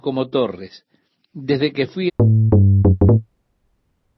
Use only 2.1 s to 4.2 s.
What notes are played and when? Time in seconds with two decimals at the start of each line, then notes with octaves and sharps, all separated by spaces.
2.20 A2
2.52 G2
2.85 F#2
3.01 F#2
3.09 A2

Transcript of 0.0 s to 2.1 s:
como torres, desde que fui